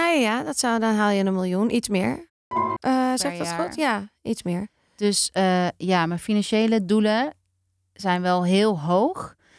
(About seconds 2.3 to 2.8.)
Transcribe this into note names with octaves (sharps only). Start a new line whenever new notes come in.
B5
A2 C6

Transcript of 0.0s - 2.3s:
Ja, ja, ja, dat zou, dan haal je een miljoen, iets meer.